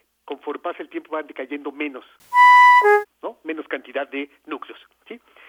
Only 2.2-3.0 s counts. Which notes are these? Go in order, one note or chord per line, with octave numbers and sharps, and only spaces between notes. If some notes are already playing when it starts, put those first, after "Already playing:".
B5
G#4